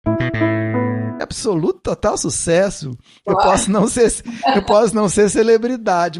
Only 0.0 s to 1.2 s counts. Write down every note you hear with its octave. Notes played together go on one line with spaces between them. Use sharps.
A2 E4
B2
A2
E4
B3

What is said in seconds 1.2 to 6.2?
absoluto total sucesso. Eu posso não ser, eu posso não ser celebridade,